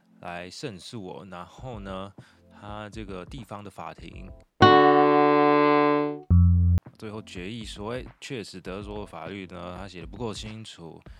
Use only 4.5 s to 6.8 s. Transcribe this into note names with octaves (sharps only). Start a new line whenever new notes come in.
D3 F#4
F2